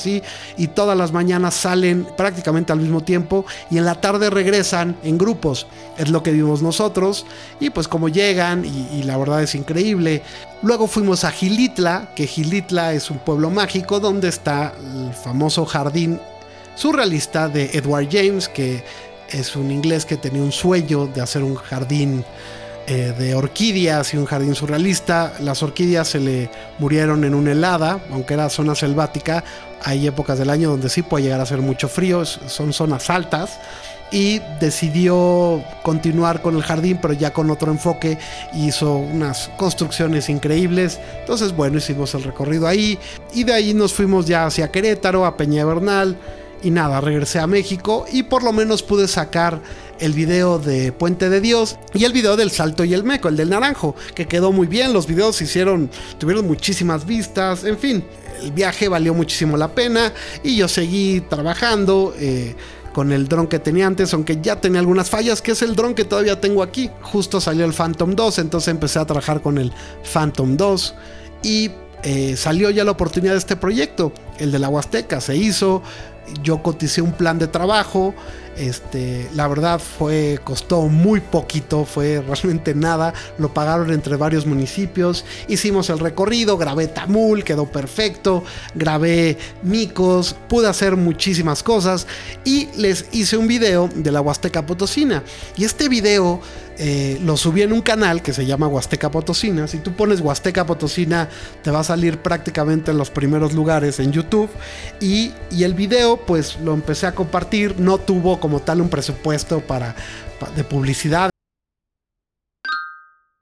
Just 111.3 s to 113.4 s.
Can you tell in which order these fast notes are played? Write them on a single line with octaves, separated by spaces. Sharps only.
G6 D#6 F6